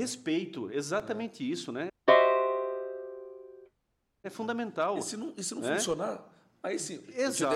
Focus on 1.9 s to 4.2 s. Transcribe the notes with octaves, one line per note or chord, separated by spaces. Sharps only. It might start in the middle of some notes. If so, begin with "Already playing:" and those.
F#4 G4 C5 D#5 E5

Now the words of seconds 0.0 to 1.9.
Respeito, exatamente é. isso, né?